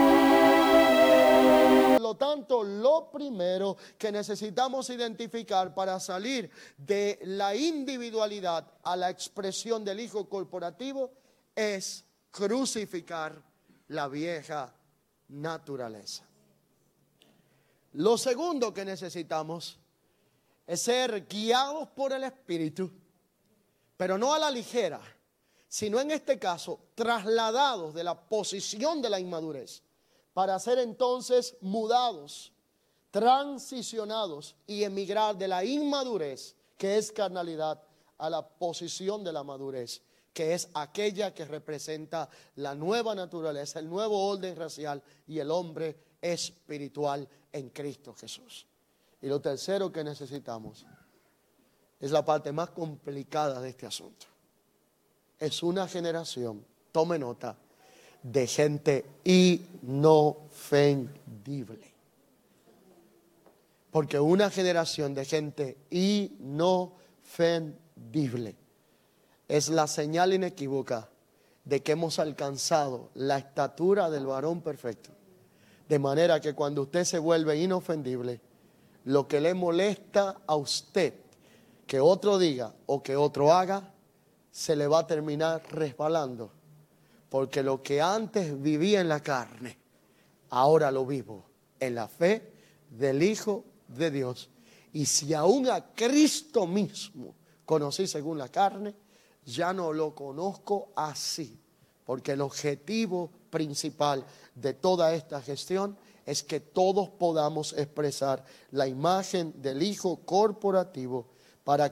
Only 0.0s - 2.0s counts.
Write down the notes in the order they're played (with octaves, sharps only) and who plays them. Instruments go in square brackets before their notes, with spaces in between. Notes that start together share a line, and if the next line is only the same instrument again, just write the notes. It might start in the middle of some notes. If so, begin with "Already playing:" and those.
Already playing: [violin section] C#4 E4 G4
E5
C4 D#4 G4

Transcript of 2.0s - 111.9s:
lo tanto, lo primero que necesitamos identificar para salir de la individualidad a la expresión del Hijo corporativo es crucificar la vieja naturaleza. Lo segundo que necesitamos es ser guiados por el Espíritu, pero no a la ligera, sino en este caso trasladados de la posición de la inmadurez para ser entonces mudados, transicionados y emigrar de la inmadurez, que es carnalidad, a la posición de la madurez, que es aquella que representa la nueva naturaleza, el nuevo orden racial y el hombre espiritual en Cristo Jesús. Y lo tercero que necesitamos es la parte más complicada de este asunto. Es una generación, tome nota, de gente inofendible. Porque una generación de gente inofendible es la señal inequívoca de que hemos alcanzado la estatura del varón perfecto. De manera que cuando usted se vuelve inofendible, lo que le molesta a usted que otro diga o que otro haga, se le va a terminar resbalando. Porque lo que antes vivía en la carne, ahora lo vivo en la fe del Hijo de Dios. Y si aún a Cristo mismo conocí según la carne, ya no lo conozco así, porque el objetivo principal de toda esta gestión es que todos podamos expresar la imagen del Hijo corporativo para